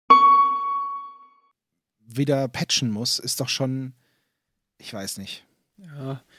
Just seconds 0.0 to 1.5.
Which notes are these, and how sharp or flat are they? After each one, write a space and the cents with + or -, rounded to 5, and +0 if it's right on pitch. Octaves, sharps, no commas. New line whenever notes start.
C#6 +15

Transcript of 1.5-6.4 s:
wieder patchen muss, ist doch schon, ich weiß nicht. Ja,